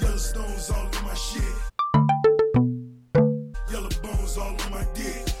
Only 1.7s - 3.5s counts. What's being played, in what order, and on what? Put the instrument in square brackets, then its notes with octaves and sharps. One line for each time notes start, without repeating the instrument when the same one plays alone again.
[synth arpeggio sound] D6
D3 A3 B5
G5
A4
A4
B2 B3
D3 A3 B4